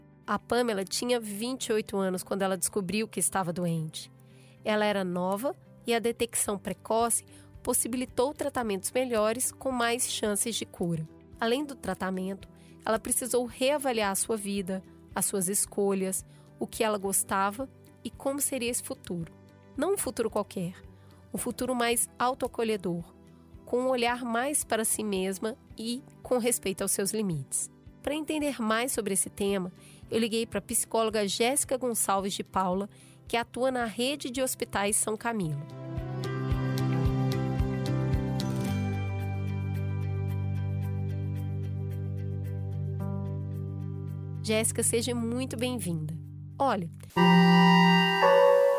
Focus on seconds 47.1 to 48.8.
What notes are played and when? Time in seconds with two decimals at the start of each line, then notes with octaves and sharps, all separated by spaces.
47.17 F3 G4 A#5 B5
48.22 B4 C#5 A5